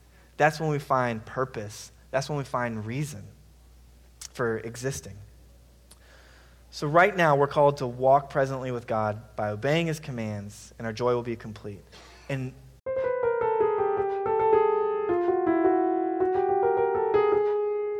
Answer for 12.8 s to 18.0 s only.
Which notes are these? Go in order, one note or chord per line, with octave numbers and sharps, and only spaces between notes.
C5
C5
B4
A#4
A4
G#4
G4
G4
A4
A4
G#4
F4
F#4
E4
F#4
F#4
G4
G4
A#4
A#4
A4
G#4
G#4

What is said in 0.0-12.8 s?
That's when we find purpose. That's when we find reason for existing. So, right now, we're called to walk presently with God by obeying His commands, and our joy will be complete. And